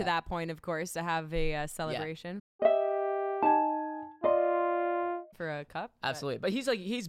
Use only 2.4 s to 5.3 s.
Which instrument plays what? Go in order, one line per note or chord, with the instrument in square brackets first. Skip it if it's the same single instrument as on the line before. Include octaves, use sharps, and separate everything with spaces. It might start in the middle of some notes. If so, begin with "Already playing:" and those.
[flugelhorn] G4 [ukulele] D#5 E5
[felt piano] D#4 G#5 [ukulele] A5
[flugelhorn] F4 [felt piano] D5 C6 [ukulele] D#5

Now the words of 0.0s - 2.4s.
that. point, of course, to have a uh, celebration